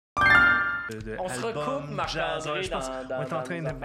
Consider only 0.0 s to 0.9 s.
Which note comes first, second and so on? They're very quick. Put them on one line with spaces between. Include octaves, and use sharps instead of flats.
D6 G6 C7 A6 F6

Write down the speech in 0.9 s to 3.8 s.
de, de On se album recoupe, pense dans- qu'on dans- est en train de...